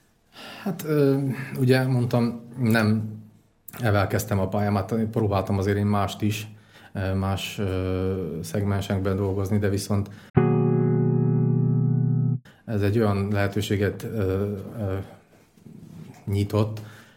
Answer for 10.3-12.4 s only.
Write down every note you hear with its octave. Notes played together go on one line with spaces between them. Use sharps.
B2 D#3 F#3 A#3 F#4 G#4